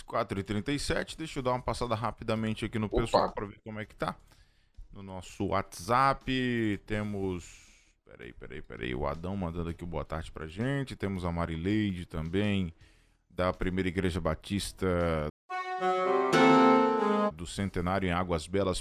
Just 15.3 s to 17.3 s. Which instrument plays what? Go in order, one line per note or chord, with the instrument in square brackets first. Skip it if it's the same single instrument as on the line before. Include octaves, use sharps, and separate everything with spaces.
[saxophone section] F#4
F#3
C3 G3
[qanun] A#3 A4 F#5 [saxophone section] C4
[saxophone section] G#3